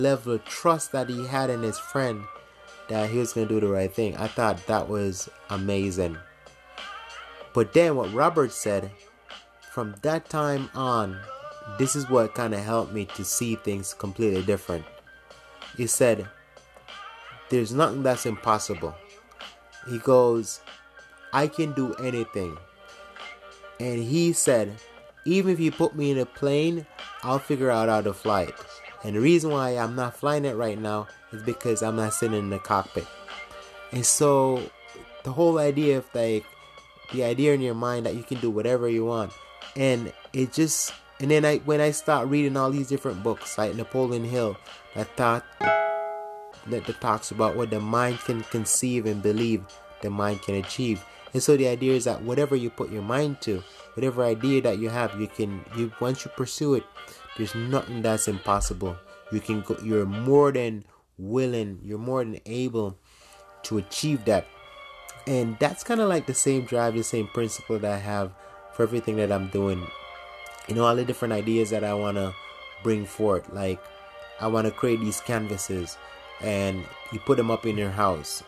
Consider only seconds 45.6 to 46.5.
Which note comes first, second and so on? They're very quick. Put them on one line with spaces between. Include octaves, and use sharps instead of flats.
G#4 F#5 E5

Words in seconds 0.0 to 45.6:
level of trust that he had in his friend that he was going to do the right thing, I thought that was amazing. But then, what Robert said, from that time on, this is what kind of helped me to see things completely different. He said, There's nothing that's impossible. He goes, I can do anything. And he said, even if you put me in a plane, I'll figure out how to fly it. And the reason why I'm not flying it right now is because I'm not sitting in the cockpit. And so the whole idea of like the idea in your mind that you can do whatever you want. And it just and then I when I start reading all these different books like Napoleon Hill that thought